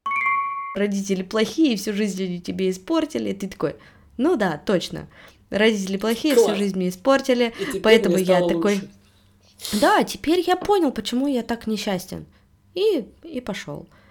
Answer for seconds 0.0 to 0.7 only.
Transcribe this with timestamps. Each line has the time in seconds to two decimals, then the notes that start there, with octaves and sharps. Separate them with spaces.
0.06 C#6
0.11 C#7
0.16 D7
0.21 C7
0.26 C#6